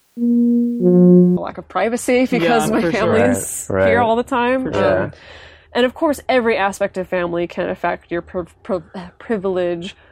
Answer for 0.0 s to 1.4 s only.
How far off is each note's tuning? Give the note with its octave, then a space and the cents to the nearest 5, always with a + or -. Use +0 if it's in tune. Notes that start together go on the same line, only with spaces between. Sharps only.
A#3 +35
F3 +45